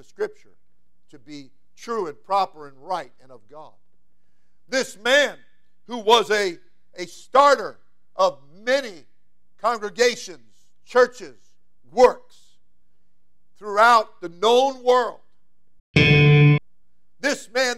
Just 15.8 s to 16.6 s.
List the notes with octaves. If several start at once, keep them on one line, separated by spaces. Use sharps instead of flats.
D3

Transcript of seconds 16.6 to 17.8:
This man